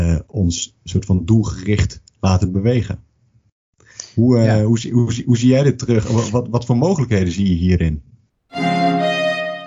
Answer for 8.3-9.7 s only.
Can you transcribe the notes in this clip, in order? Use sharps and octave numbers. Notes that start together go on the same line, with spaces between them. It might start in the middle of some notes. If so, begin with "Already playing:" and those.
C#3 F3 G#3 C4 F5
D#5